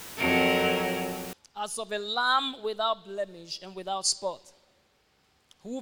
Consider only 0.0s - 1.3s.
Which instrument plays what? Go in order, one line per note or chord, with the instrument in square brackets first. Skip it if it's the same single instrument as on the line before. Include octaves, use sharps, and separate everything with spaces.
[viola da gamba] F2 F#3 A#4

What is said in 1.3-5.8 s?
as of a lamb without blemish and without spot who